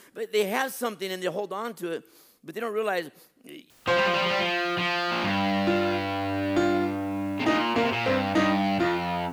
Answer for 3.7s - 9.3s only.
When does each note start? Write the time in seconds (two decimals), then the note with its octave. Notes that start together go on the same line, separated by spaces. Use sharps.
3.87 F3 C5
3.97 G3
4.05 F3
4.14 G3
4.22 F3
4.30 G3
4.39 F3
4.78 F3
5.11 A#2
5.23 G2
5.67 F4
6.56 F4
7.40 C3
7.46 A#2 D#4
7.76 A#2 A#3
7.84 C3
7.92 A#2
8.06 G2 C4
8.35 G2 D#4
8.80 F2 F4